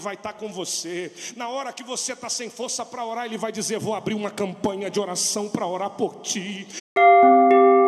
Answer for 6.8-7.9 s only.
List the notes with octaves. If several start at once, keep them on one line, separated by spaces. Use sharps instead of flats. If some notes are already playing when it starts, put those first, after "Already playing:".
G4 F5
C4
G4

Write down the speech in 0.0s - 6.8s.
vai estar com você, na hora que você está sem força para orar, ele vai dizer: Vou abrir uma campanha de oração para orar por ti.